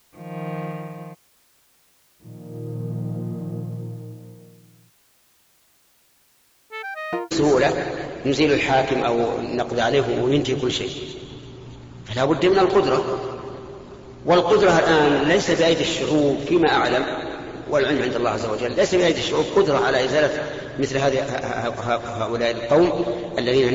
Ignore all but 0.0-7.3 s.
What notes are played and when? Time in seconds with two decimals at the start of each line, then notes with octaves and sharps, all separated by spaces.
0.17 D#3 F3
2.22 A#2 D#3 F3
6.72 A4
6.83 G5
6.95 D#5
7.13 F4 A#4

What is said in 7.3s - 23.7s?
سهولة نزيل الحاكم أو نقضي عليه وينتهي كل شيء. فلا بد من القدرة. والقدرة الآن ليس بأيدي الشعوب فيما أعلم والعلم عند الله عز وجل. ليس بأيدي الشعوب قدرة على إزالة مثل هذه هؤلاء القوم الذين